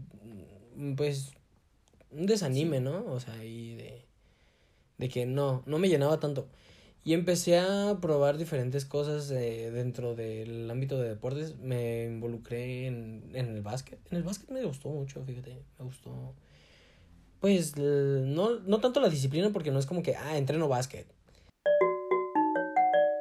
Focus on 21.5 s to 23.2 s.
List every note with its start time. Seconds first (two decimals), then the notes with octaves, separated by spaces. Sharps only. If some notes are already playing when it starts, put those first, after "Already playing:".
21.66 D5
21.81 F#4
22.11 F#4
22.35 D#4
22.56 C#5
22.76 F#5
22.93 D5